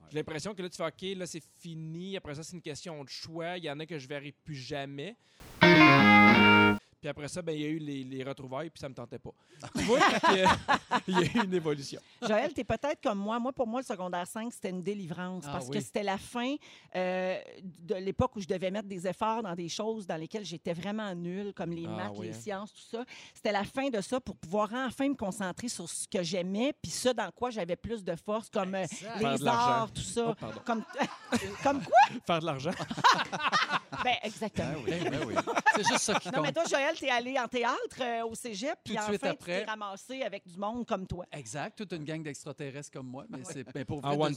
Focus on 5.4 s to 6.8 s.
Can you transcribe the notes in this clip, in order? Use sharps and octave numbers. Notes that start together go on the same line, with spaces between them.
F3 D#4
D#3
F4
C#3
G#2 G#4
A#2
G#2 A#4